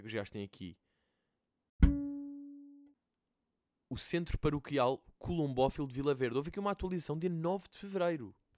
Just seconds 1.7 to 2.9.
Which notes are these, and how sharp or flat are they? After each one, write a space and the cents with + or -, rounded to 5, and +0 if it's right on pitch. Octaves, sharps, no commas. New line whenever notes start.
C#4 +40